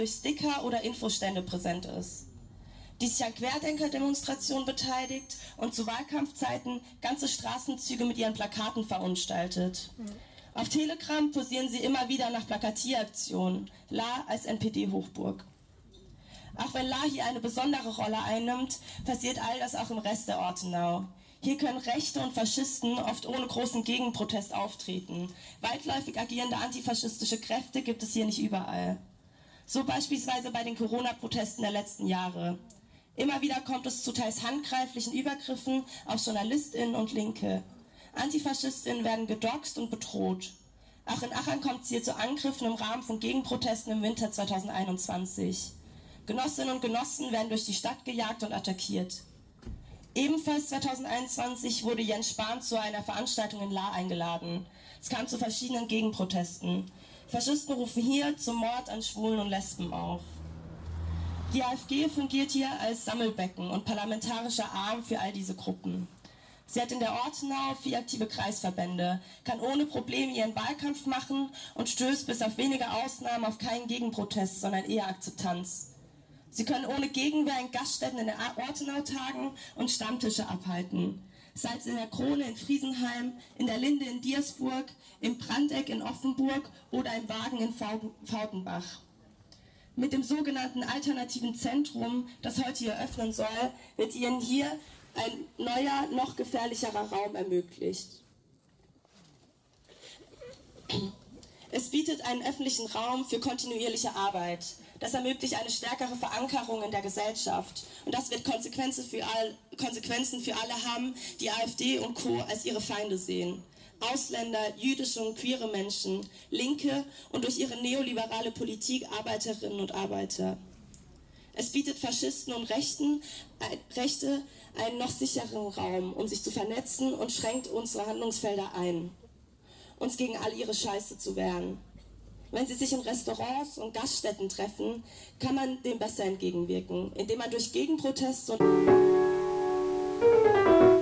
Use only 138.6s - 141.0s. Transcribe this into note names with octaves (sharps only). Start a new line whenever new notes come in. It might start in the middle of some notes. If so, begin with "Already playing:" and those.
Already playing: D3 F#3 G4 A4
F#4 G#4
A#4
A4
G#4
G4
E4 F#4
F#4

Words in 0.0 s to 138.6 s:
durch Sticker oder Infostände präsent ist. Die sich an Querdenker-Demonstrationen beteiligt und zu Wahlkampfzeiten ganze Straßenzüge mit ihren Plakaten verunstaltet. Mhm. Auf Telegram posieren sie immer wieder nach Plakatieraktionen. La als NPD-Hochburg. Auch wenn La hier eine besondere Rolle einnimmt, passiert all das auch im Rest der Ortenau. Hier können Rechte und Faschisten oft ohne großen Gegenprotest auftreten. Weitläufig agierende antifaschistische Kräfte gibt es hier nicht überall. So beispielsweise bei den Corona-Protesten der letzten Jahre. Immer wieder kommt es zu teils handgreiflichen Übergriffen auf JournalistInnen und Linke. Antifaschistinnen werden gedoxt und bedroht. Auch in Aachen kommt es hier zu Angriffen im Rahmen von Gegenprotesten im Winter 2021. Genossinnen und Genossen werden durch die Stadt gejagt und attackiert. Ebenfalls 2021 wurde Jens Spahn zu einer Veranstaltung in La eingeladen. Es kam zu verschiedenen Gegenprotesten. Faschisten rufen hier zum Mord an Schwulen und Lesben auf. Die AfG fungiert hier als Sammelbecken und parlamentarischer Arm für all diese Gruppen. Sie hat in der Ortenau vier aktive Kreisverbände, kann ohne Probleme ihren Wahlkampf machen und stößt bis auf wenige Ausnahmen auf keinen Gegenprotest, sondern eher Akzeptanz. Sie können ohne Gegenwehr in Gaststätten in der Ortenau tagen und Stammtische abhalten. Sei es in der Krone in Friesenheim, in der Linde in Diersburg, im Brandeck in Offenburg oder im Wagen in Fautenbach. Mit dem sogenannten alternativen Zentrum, das heute hier öffnen soll, wird Ihnen hier ein neuer, noch gefährlicherer Raum ermöglicht. Es bietet einen öffentlichen Raum für kontinuierliche Arbeit. Das ermöglicht eine stärkere Verankerung in der Gesellschaft. Und das wird Konsequenzen für, all, Konsequenzen für alle haben, die AfD und Co. als ihre Feinde sehen. Ausländer, jüdische und queere Menschen, Linke und durch ihre neoliberale Politik Arbeiterinnen und Arbeiter. Es bietet Faschisten und Rechten, äh, Rechte einen noch sicheren Raum, um sich zu vernetzen und schränkt unsere Handlungsfelder ein, uns gegen all ihre Scheiße zu wehren. Wenn sie sich in Restaurants und Gaststätten treffen, kann man dem besser entgegenwirken, indem man durch Gegenproteste und